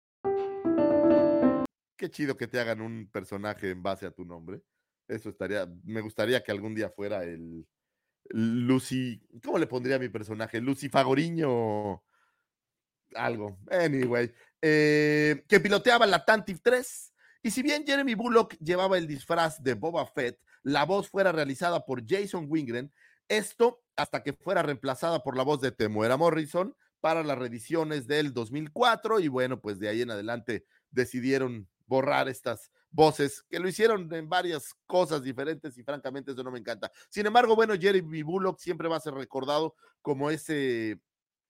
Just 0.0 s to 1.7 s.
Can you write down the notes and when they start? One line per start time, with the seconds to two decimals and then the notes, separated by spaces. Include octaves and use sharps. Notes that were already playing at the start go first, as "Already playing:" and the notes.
0.25 G4
0.65 E4
0.78 D4
0.90 D4
1.03 E4
1.10 D4
1.18 E4
1.42 C4